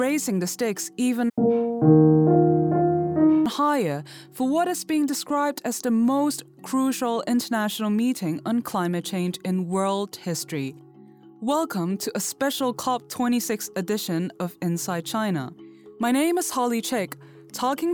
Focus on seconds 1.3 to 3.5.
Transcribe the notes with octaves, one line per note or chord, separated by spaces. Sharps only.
A#3
D#3
F4
F4
D#4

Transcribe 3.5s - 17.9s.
higher for what is being described as the most crucial international meeting on climate change in world history. Welcome to a special COP26 edition of Inside China. My name is Holly Chik, talking